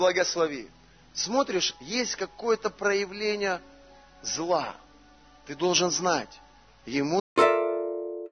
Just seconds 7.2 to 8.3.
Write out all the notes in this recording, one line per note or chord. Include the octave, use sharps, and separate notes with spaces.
F4 A4 A#4 D5 E5